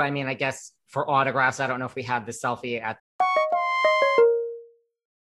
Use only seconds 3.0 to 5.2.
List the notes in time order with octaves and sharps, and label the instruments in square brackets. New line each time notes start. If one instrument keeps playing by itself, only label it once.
[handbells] F#5 [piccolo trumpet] C#6
[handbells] D#5
[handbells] F5 [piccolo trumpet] C6
[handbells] D#5
C#5
A#4